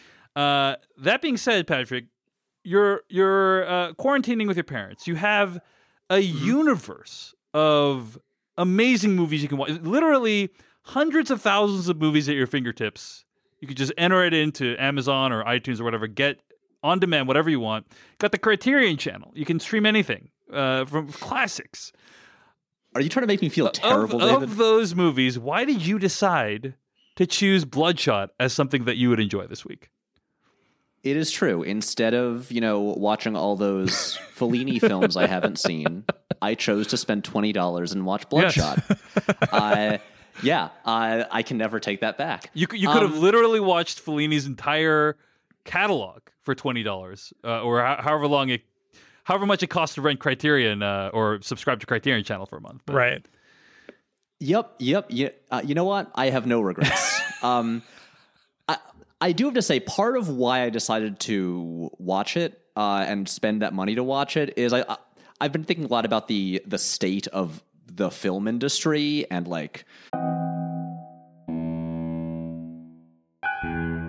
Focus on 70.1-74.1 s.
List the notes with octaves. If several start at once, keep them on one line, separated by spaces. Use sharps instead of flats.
E3 C4 D#5 F#5 G5
E2
G5 G#5 F#6
E2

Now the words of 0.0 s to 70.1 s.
Uh, that being said, Patrick, you're you're uh, quarantining with your parents. You have a universe of amazing movies you can watch. Literally hundreds of thousands of movies at your fingertips. You could just enter it into Amazon or iTunes or whatever. Get on demand, whatever you want. Got the Criterion channel. You can stream anything uh, from classics. Are you trying to make me feel terrible, of, of those movies, why did you decide to choose Bloodshot as something that you would enjoy this week? It is true. Instead of, you know, watching all those Fellini films I haven't seen, I chose to spend $20 and watch Bloodshot. uh, yeah, I, I can never take that back. You could, you could Um, have literally watched Fellini's entire catalog for twenty dollars, uh, or ho- however long it, however much it costs to rent Criterion uh, or subscribe to Criterion Channel for a month. But Right. Yep, yep. Yeah, uh, you know what? I have no regrets. um, I, I do have to say, part of why I decided to watch it uh, and spend that money to watch it is I, I I've been thinking a lot about the the state of the film industry and like